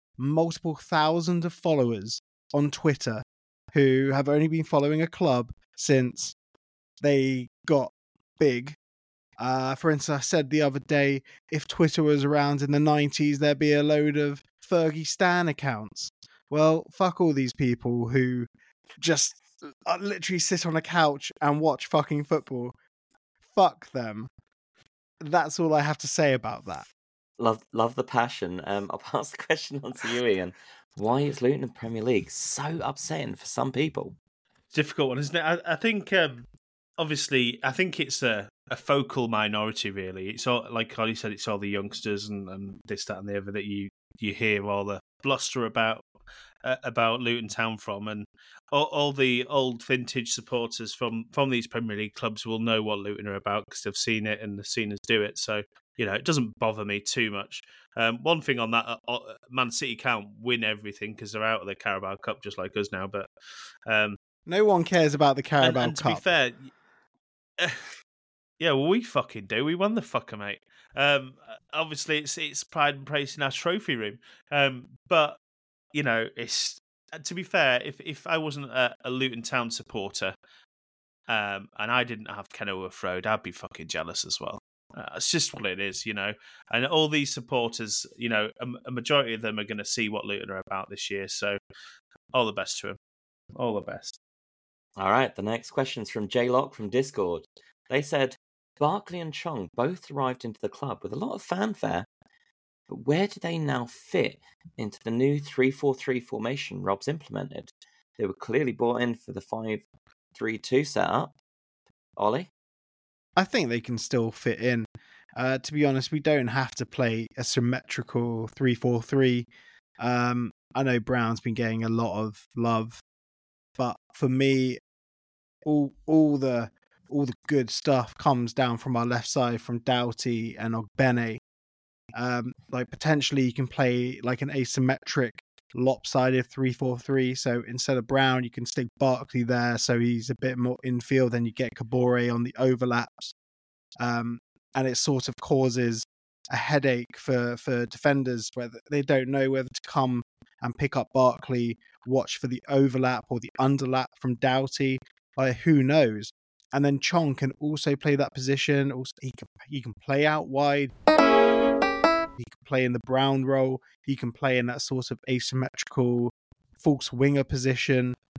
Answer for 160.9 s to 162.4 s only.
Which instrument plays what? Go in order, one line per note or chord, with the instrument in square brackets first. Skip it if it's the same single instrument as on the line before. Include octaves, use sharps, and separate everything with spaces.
[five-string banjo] D#4
[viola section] A#3 C#4 G#4 [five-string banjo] E4
[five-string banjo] G4
E4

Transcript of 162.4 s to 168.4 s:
He can play in the Brown role. He can play in that sort of asymmetrical false winger position